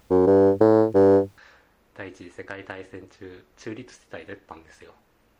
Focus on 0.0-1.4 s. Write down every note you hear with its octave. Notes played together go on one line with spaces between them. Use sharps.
F#2
G2
A2
G2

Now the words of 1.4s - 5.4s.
第一次世界大戦中中立地帯だったんですよ。